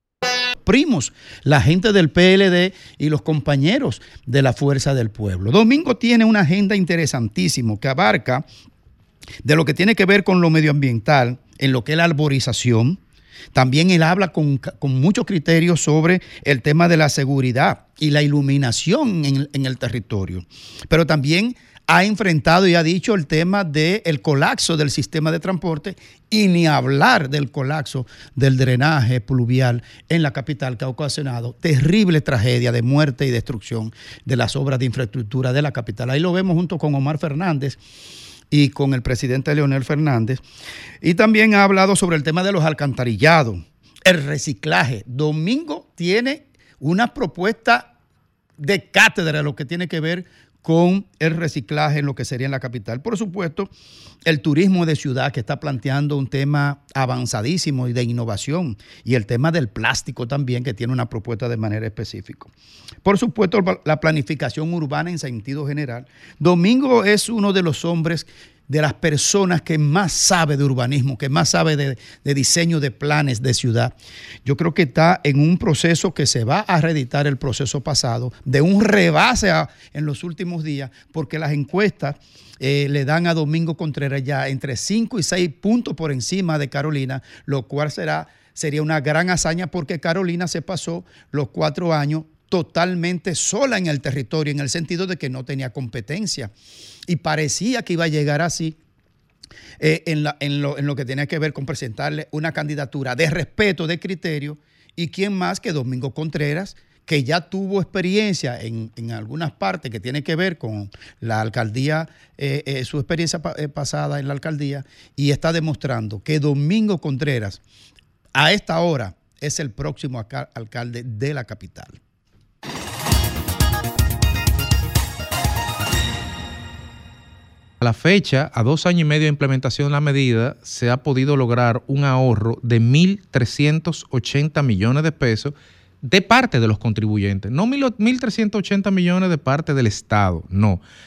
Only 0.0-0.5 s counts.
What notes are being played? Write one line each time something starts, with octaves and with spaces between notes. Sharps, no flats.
B3